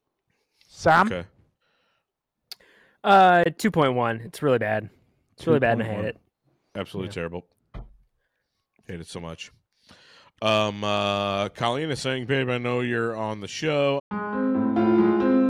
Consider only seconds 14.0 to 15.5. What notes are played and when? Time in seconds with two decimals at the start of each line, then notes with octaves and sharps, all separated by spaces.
14.11 G#3
14.33 C4
14.54 A2
14.76 A2 F4
14.98 G#3
15.20 C4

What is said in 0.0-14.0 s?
Sam? Okay. Uh, two point one. It's really bad. It's really bad, and I hate 2.1. it. Absolutely terrible. Hate it so much. Um, uh, Colleen is saying, "Babe, I know you're on the show.